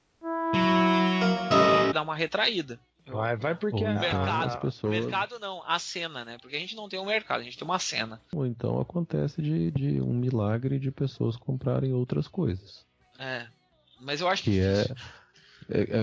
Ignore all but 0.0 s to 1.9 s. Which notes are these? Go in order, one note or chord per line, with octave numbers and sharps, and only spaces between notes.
E4
F#3
A#3
A1 G3 C#4 E4 D#5 E5